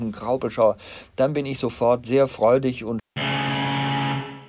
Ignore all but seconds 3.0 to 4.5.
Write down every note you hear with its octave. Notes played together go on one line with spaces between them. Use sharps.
D2 C#3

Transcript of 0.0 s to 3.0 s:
einem Graupelschauer, dann bin ich sofort sehr freudig und